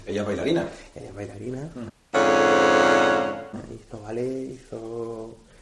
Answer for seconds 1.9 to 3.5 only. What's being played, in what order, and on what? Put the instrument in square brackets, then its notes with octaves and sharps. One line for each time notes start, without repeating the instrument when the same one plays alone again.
[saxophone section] F2 G#2 D3 C#4 F5 F#5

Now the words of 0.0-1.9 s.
Ella es bailarina. Ella es bailarina,